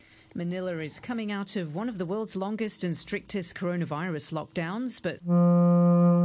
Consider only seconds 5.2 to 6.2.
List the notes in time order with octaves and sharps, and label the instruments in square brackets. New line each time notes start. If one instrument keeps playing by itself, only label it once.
[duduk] F3